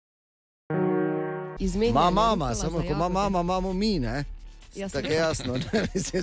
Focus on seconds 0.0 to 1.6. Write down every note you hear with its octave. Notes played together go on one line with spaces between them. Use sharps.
D#3 F#3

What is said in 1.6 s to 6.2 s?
izmenjali. Ma mama, kupila samo ko ima mama, imamo mi, ne? Ja, Tako seveda. je jasno, ne? mislim,